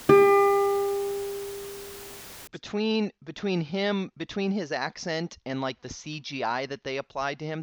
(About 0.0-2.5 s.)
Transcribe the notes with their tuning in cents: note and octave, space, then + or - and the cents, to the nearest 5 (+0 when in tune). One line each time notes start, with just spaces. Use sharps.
G4 +35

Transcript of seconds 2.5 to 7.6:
between between him between his accent and like the CGI that they applied to him,